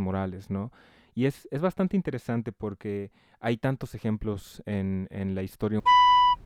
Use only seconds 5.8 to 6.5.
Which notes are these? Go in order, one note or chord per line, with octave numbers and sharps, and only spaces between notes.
B5